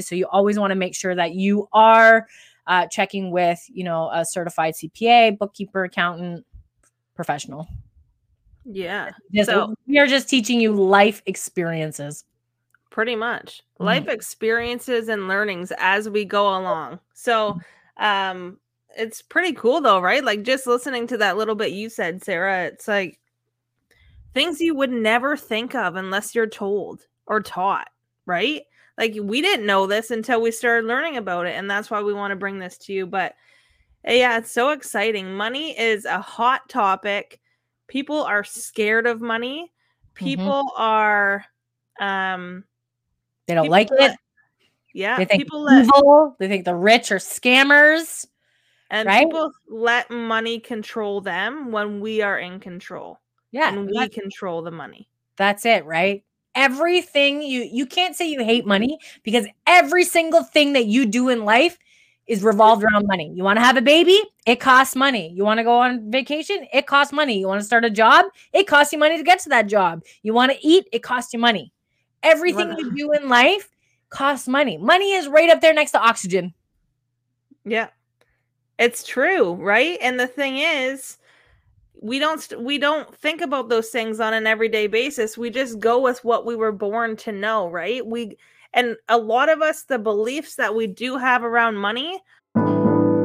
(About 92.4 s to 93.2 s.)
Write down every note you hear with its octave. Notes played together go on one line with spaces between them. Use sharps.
A2 E3 G3 B3 D4
A2 E3 G3 B3 D4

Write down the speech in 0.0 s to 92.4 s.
So you always want to make sure that you are uh, checking with, you know, a certified CPA, bookkeeper, accountant, professional. Yeah. Just, so we are just teaching you life experiences. Pretty much. Mm-hmm. Life experiences and learnings as we go along. So um it's pretty cool though, right? Like just listening to that little bit you said, Sarah, it's like things you would never think of unless you're told or taught, right? Like we didn't know this until we started learning about it and that's why we want to bring this to you, but eh, yeah, it's so exciting. Money is a hot topic. People are scared of money. Mm-hmm. People mm-hmm. are um they don't like it. Yeah. They think people evil. Let, they think the rich are scammers. And right? people let money control them when we are in control. Yeah. And we control the money. That's it, right? Everything you you can't say you hate money because every single thing that you do in life is revolved around money. You want to have a baby? It costs money. You want to go on vacation? It costs money. You want to start a job? It costs you money to get to that job. You want to eat? It costs you money. Everything you do in life costs money. Money is right up there next to oxygen. Yeah. It's true, right? And the thing is, we don't we don't think about those things on an everyday basis. We just go with what we were born to know, right? We and a lot of us the beliefs that we do have around money